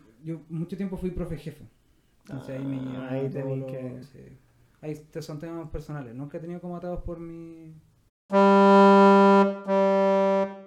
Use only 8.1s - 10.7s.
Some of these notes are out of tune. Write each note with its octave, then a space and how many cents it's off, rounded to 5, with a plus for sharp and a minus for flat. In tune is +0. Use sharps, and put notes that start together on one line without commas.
G3 +15
G3 -10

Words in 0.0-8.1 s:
yo mucho tiempo fui profe jefe. Entonces ahí me Ah, ahí los- que- sí. Ahí te- son temas personales. Nunca he tenido como atados por mi,